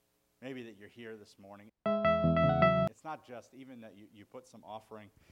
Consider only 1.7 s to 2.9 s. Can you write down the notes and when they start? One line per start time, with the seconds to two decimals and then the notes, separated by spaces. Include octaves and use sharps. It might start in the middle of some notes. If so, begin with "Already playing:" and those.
1.86 G#3 E5
2.04 E2 E5
2.24 E2
2.37 E5
2.43 C#3
2.49 F#5
2.62 F#3 E5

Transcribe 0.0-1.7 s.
maybe that you're here this morning.